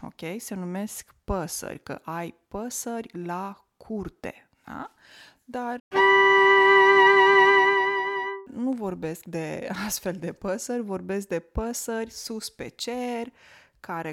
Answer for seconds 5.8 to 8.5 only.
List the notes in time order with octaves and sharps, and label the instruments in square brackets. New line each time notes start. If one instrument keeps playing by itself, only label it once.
[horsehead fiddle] G4 B5